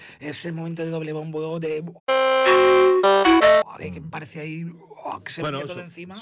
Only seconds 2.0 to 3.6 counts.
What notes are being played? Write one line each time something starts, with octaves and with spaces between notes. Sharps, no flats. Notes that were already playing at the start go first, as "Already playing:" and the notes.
C4
F#4
G3
E4 F#4
A3 D#5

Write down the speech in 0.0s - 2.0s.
ese momento de doble bombo, de,